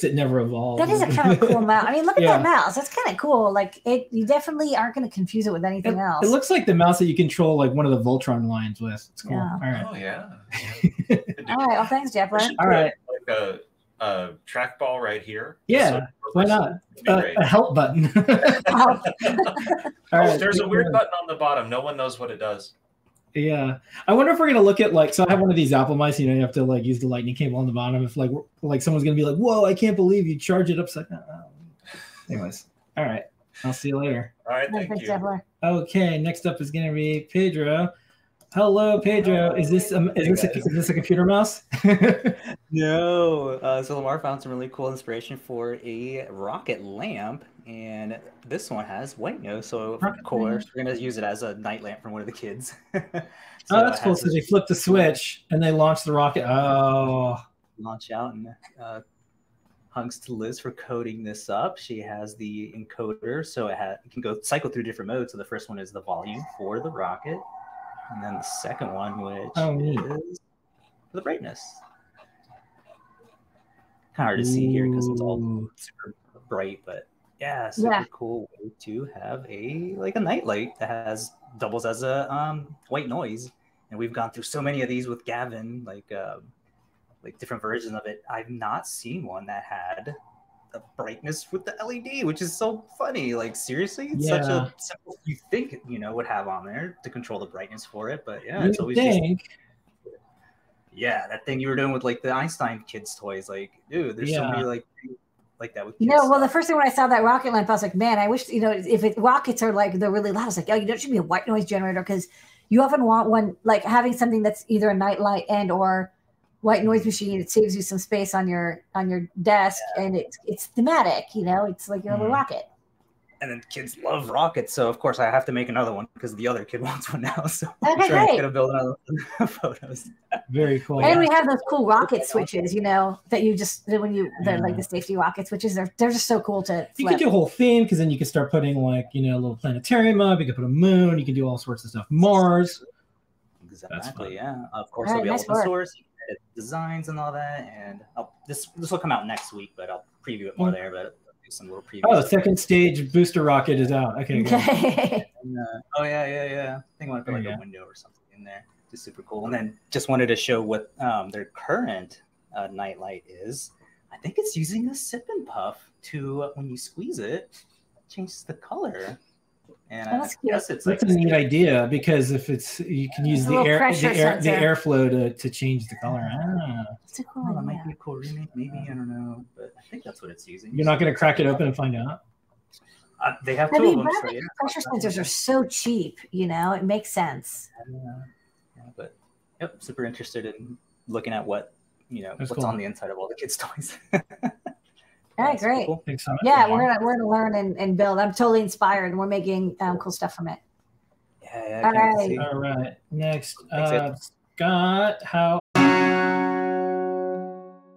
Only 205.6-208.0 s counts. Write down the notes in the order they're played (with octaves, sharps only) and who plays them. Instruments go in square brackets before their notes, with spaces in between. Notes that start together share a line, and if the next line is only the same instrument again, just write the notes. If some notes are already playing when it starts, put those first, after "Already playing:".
[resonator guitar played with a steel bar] F#3 C#4 F#4